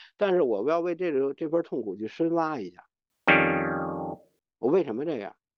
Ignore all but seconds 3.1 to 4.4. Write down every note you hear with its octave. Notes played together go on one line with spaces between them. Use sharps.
F2 D#3 G3 C#4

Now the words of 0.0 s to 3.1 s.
但是我要为这个这份痛苦去深挖一下。